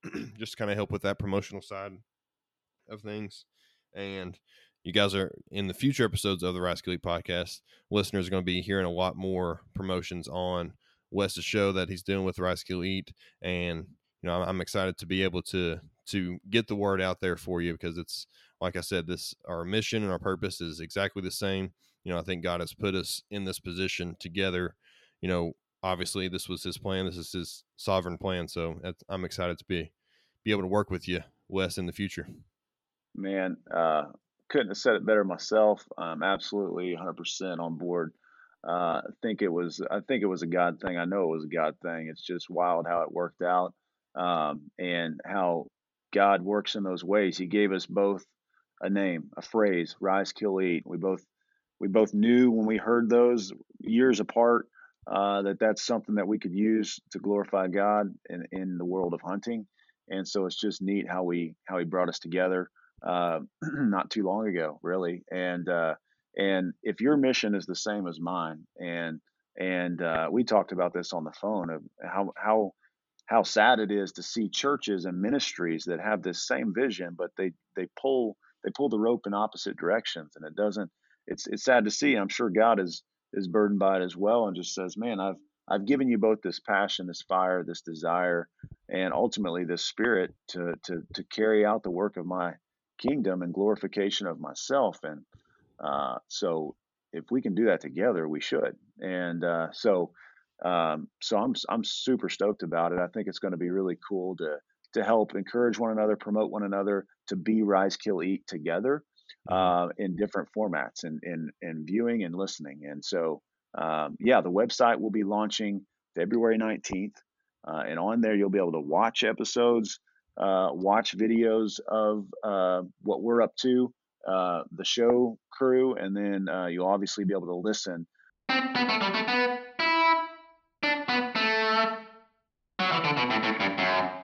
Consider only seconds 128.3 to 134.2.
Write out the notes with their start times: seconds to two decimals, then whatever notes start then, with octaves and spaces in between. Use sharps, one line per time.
128.49 C4
128.76 B3
128.89 A3
129.01 G3
129.14 A3
129.28 B3
129.80 E4
130.83 D4
131.09 B3
131.35 A3
132.80 F#3
132.92 E3
133.04 D3
133.17 B2
133.30 A2
133.43 A2
133.60 G2
133.78 F#2